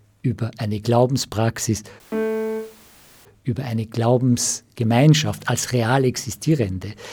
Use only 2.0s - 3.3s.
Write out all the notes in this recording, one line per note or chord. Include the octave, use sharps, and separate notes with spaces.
A3